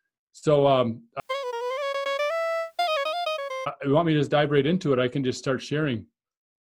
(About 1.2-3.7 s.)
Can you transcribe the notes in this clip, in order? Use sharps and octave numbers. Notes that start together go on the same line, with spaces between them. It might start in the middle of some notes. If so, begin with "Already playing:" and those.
C5
C#5
B4
A#4
B4
C5
D5
C#5
C#5
C#5
D5
E5
F5
D#5
C#5
D#5
F5
D#5
C#5
C5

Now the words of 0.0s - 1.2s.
So, um,